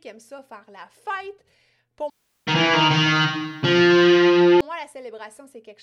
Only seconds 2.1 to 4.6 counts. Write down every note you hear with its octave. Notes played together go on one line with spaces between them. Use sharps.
D#3
E3
D#3
D#3
F3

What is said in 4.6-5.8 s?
moi, la célébration, c'est quelque